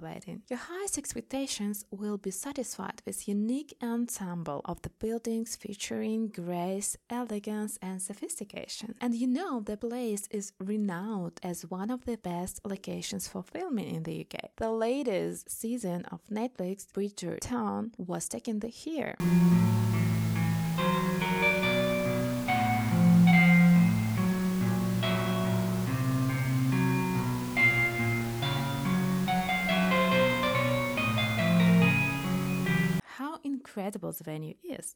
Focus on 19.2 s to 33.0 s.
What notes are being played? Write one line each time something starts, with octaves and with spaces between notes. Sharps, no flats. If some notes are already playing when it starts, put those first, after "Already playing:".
Already playing: F3 F#3
A2
E3
E3
F#3 C5
F#3 A#4
D5
B2 D5
B2
A2 F#5
F3
F#5
F3 F5
A2
F#3
A#2
F#3 E5
A#2
C3
C3
F#3
B2
A#2 F5
A#2
C#3 F5
F#3
F#3 F#5
F5
F#3 E5
C5
B2 C5
D5
B2 C#5
A2 D#5
F5
F3 E5
A#4
C#3 G#4
F#3
E3 G4